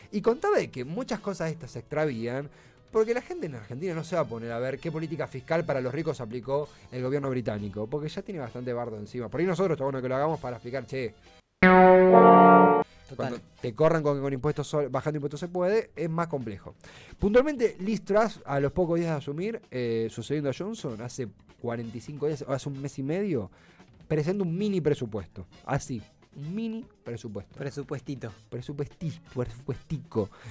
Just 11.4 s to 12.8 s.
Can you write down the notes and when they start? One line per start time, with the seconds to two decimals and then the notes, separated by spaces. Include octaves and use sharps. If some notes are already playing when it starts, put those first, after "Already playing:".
11.63 F#3
12.10 A#1 D3 A#3